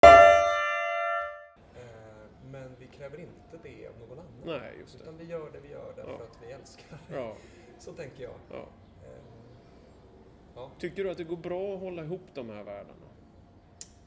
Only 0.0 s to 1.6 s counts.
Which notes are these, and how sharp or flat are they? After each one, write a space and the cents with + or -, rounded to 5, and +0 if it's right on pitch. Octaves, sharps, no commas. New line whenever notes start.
D5 +0 F5 -45